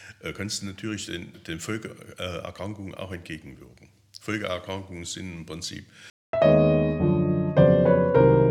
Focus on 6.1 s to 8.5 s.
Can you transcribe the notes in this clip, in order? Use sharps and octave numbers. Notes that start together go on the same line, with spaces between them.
E5
D#2 D#3 G#3 B3 C#5 D#5
F#2 D3 F3
F2 C#3 F#3 B3 C5 D5
B4 C#5
C2 C3 D#3 F#3 A#4 C5